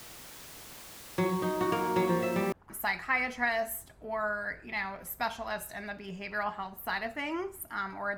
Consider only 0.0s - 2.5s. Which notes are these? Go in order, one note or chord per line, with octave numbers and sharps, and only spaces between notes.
F#3
D#4
F#4
A#3
F#3
F3
E5
G3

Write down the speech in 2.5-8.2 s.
psychiatrist or you know specialist in the behavioral health side of things um, or a